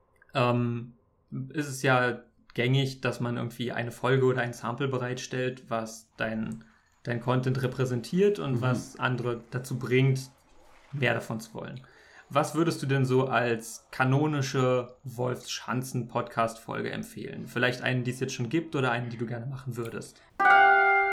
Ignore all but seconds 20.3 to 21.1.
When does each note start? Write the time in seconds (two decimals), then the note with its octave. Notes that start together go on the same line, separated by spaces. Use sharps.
20.40 G4
20.45 F#5
20.50 F5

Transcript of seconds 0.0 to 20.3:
ähm, ist es ja gängig, dass man irgendwie eine Folge oder ein Sample bereitstellt, was dein, dein Content repräsentiert und Mhm. was andere dazu bringt, mehr davon zu wollen. Was würdest du denn so als kanonische Wolfschanzen-Podcast-Folge empfehlen? Vielleicht einen, die es jetzt schon gibt oder einen, die du gerne machen würdest?